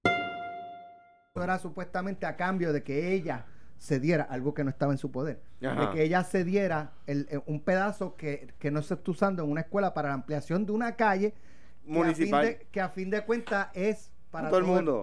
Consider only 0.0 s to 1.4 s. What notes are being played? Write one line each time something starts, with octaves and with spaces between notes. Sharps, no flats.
F5